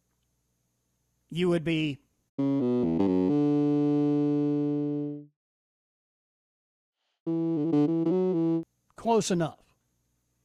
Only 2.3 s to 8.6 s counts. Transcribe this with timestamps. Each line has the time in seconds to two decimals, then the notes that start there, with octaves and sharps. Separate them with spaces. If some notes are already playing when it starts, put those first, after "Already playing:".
2.38 C#3
2.61 B2
2.84 E2
2.99 G2
3.07 F#2
3.29 D3
7.26 E3
7.57 D3
7.65 E3
7.72 D3
7.88 E3
8.05 E3
8.11 F#3
8.33 E3